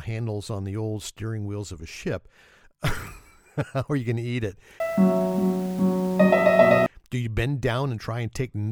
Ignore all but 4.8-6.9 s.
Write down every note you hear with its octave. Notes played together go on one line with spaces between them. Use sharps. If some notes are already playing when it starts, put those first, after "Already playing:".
Already playing: E5
F#3
F#3
F#3
F#3 D#5
E5
D#5
B2 E5
D#5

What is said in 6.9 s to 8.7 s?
Do you bend down and try and take